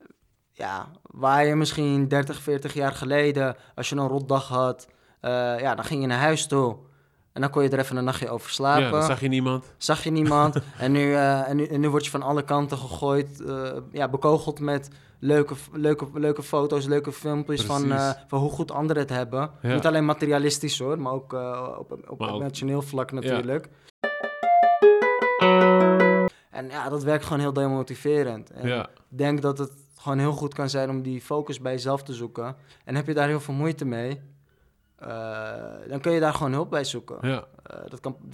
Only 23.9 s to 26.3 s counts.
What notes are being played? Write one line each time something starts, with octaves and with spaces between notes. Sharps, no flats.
D5
D5
F5
D5
G#4
B4
B4
F#3 B4
B4
E4
B4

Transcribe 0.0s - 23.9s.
ja, waar je misschien 30, 40 jaar geleden, als je een rotdag had, eh, ja, dan ging je naar huis toe. En dan kon je er even een nachtje over slapen. ja, dan zag je niemand. Zag je niemand. en, nu, eh, en, nu, en nu word je van alle kanten gegooid, eh, ja, bekogeld met leuke, leuke, leuke foto's, leuke filmpjes van, Precies. van hoe goed anderen het hebben. Ja. Niet alleen materialistisch hoor, maar ook op, op emotioneel vlak natuurlijk.